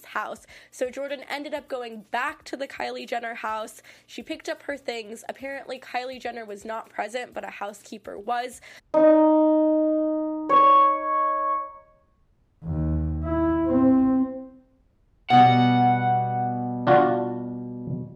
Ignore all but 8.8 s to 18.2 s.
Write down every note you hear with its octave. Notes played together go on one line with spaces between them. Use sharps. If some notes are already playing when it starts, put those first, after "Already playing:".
D#4
C#5
D#2
E4
C4
B2 G3 F#5
D4 F4 F#4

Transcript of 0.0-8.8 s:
house. So Jordyn ended up going back to the Kylie Jenner house. She picked up her things. Apparently, Kylie Jenner was not present, but a housekeeper was.